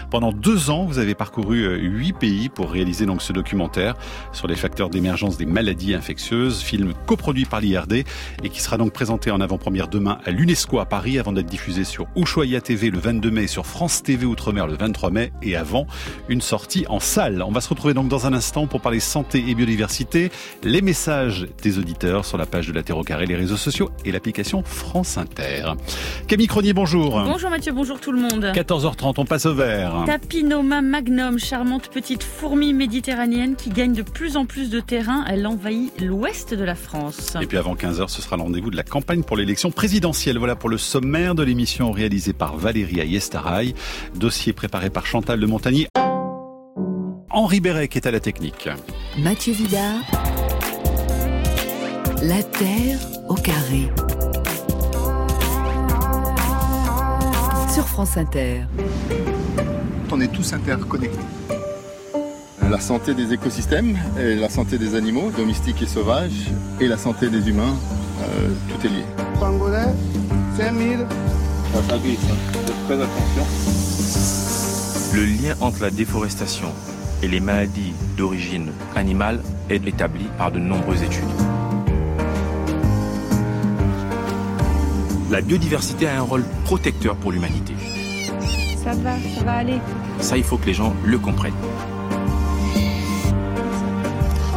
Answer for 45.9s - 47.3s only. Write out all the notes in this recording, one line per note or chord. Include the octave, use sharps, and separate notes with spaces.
G1 F#2 D3 F#3 C4
G1 F#2 D3 F#3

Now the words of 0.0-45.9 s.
Pendant deux ans, vous avez parcouru euh, huit pays pour réaliser donc ce documentaire sur les facteurs d'émergence des maladies infectieuses, film coproduit par l'IRD et qui sera donc présenté en avant-première demain à l'UNESCO à Paris avant d'être diffusé sur Ushuaïa TV le 22 mai, sur France TV Outre-mer le 23 mai et avant une sortie en salle. On va se retrouver donc dans un instant pour parler santé et biodiversité, les messages des auditeurs sur la page de la Terre au carré, les réseaux sociaux et l'application France Inter. Camille Cronier, bonjour. Bonjour Mathieu, bonjour tout le monde. 14h30, on passe au vert. Tapinoma magnum, charmante petite fourmi méditerranéenne qui gagne de plus en plus de terrain. Elle envahit l'ouest de la France. Et puis avant 15h, ce sera le rendez-vous de la campagne pour l'élection présidentielle. Voilà pour le sommaire de l'émission réalisée par Valérie Ayestaraï. Dossier préparé par Chantal de Montagny.